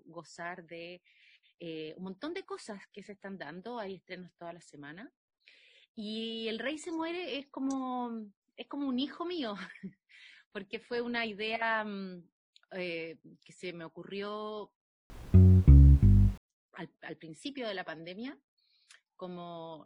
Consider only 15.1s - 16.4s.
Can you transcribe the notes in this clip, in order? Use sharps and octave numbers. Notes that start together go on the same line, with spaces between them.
F#2
C#2
G1